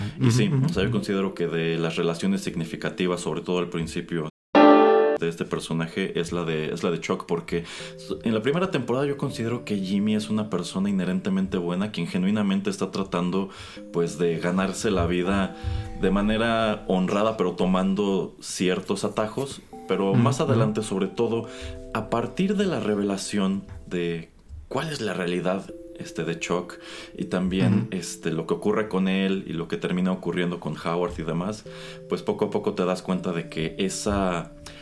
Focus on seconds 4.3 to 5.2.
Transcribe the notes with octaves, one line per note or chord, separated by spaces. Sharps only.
A3 D4 F4 G4